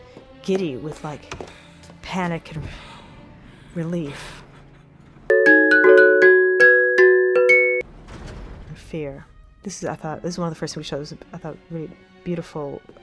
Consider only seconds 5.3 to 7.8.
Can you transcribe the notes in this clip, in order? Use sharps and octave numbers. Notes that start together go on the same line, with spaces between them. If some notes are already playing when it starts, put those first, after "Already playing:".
Already playing: F#4 A4 C#5 A6
D#4 G#6
F#6
F#4 A4 C#5
F#6
F#4 G#6
B4 G#6
F#4 A6
B4
C#7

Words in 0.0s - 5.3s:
giddy with like panic and relief